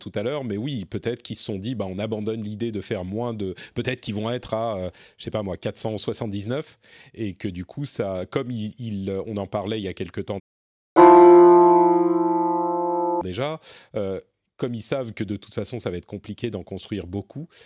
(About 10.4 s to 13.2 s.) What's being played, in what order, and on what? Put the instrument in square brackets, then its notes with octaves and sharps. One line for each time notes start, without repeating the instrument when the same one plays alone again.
[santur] F3 E4 F#5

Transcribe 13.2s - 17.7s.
déjà, comme ils savent que de toute façon ça va être compliqué d'en construire beaucoup,